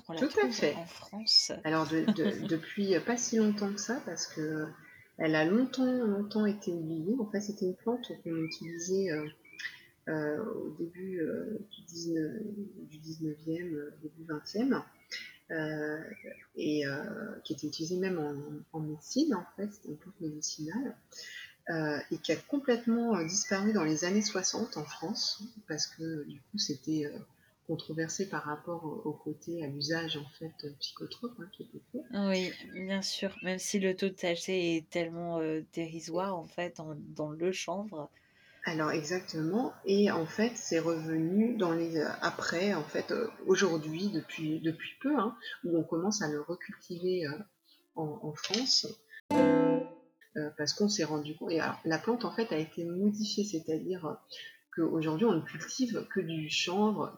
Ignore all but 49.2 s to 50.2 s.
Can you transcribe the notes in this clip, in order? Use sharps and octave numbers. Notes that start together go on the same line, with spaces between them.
E3 C4 D4